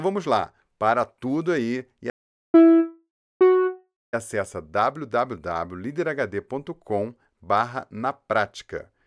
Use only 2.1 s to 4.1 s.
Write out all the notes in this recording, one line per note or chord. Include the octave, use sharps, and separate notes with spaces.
E4
F#4